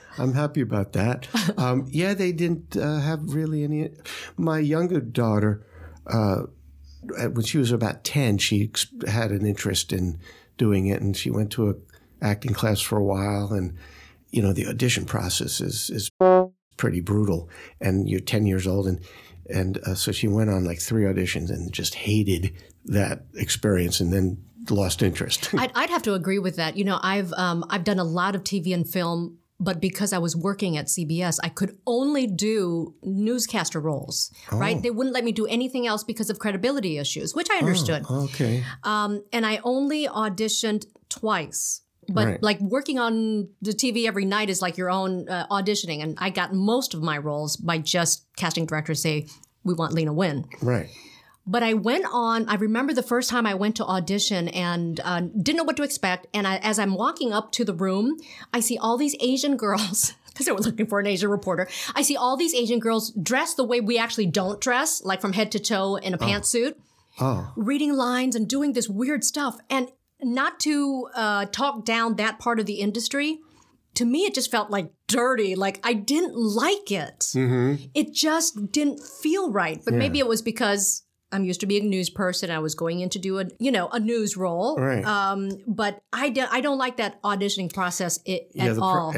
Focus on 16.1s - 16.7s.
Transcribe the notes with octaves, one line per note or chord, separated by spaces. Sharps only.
F#3